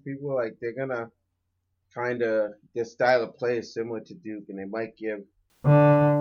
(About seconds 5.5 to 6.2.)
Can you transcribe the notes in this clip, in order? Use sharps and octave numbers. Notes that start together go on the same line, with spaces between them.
D3